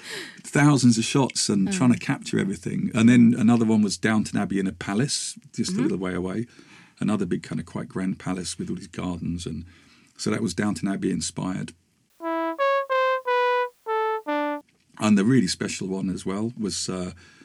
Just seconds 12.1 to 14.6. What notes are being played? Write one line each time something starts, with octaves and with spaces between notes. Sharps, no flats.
E4
C#5
C5
B4
A4
D4